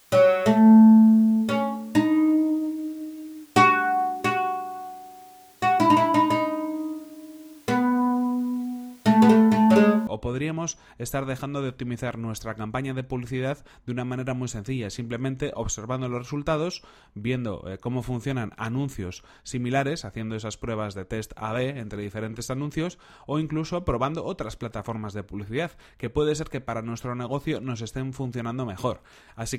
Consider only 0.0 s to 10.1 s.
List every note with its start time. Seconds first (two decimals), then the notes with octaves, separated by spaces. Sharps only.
0.12 F#3
0.46 A3
1.49 C#4
1.95 D#4
3.56 F#4
4.24 F#4
5.62 F#4
5.80 E4
5.90 D#4
5.97 E4
6.14 D#4
6.30 D#4
7.68 B3
9.06 A3
9.22 B3
9.29 A3
9.52 A3
9.70 F#3
9.76 G#3